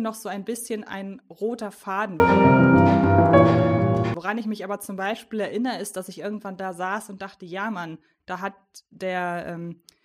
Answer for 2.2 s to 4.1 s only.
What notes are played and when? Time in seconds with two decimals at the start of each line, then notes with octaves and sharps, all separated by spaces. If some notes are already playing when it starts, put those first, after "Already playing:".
Already playing: F2 A#4
2.29 G3
2.44 C3
2.59 E3
2.74 G2
2.88 G3
3.03 G2
3.18 E3
3.33 A#2 C#5
3.47 A#2
3.63 A#2
3.77 G3
3.92 A#2